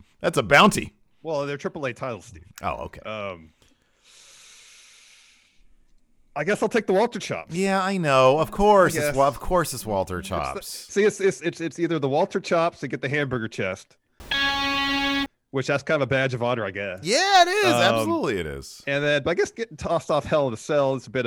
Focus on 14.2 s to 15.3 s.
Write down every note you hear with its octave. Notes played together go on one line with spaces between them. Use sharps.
C#4 G#5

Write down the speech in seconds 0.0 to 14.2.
That's a bounty. Well, they're AAA titles, Steve. Oh, okay. Um, I guess I'll take the Walter chops. yeah, I know. Of course, it's, well, of course, it's Walter It's the- Chops. see, it's, it's it's it's either the Walter chops to get the hamburger chest,